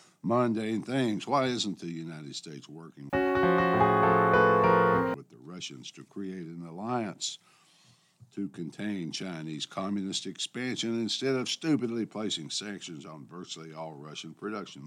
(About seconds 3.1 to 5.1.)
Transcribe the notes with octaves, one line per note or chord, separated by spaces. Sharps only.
C#4 F#4
F#4
F3
F#4
A2
G#4
F3 A4
A3 B4
F3 A#4
C4